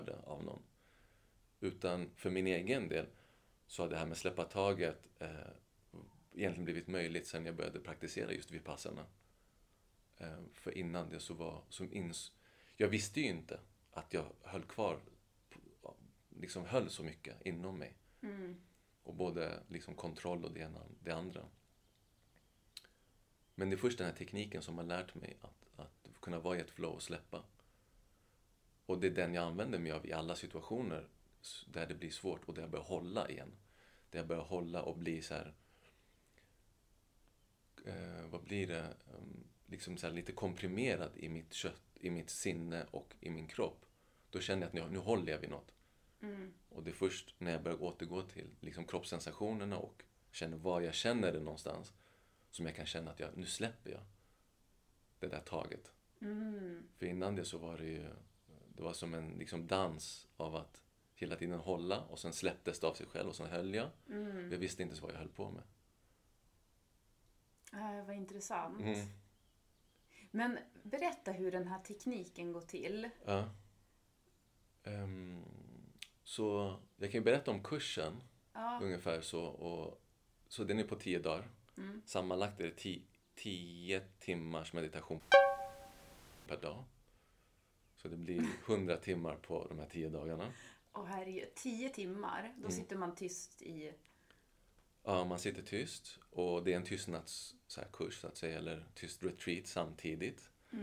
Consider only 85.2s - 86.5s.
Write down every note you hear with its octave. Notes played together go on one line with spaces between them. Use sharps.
C#5 G5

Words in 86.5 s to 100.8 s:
per dag. Så det blir hundra timmar på de här tio dagarna. Och här är ju tio timmar. Mm. Då sitter man tyst i... Ja, man sitter tyst och det är en tystnadskurs så, så att säga, eller tyst retreat samtidigt.